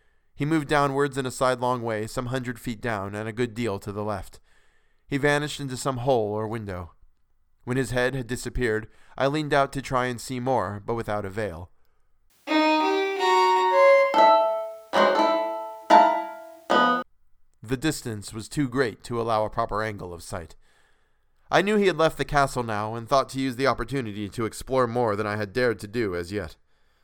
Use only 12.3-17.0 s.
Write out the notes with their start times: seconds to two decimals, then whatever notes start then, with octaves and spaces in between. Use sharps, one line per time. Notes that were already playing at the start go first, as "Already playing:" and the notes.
12.47 D#4
12.82 G4
13.18 F#4 A#5
13.71 C#5 C6
14.14 A4 E5
14.93 E3 F#3 G#3 F#4 C5
15.15 E4 A4
15.90 E4 F5 A5 A#5
16.70 F3 B3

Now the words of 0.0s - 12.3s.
He moved downwards in a sidelong way, some hundred feet down, and a good deal to the left. He vanished into some hole or window. When his head had disappeared, I leaned out to try and see more, but without avail.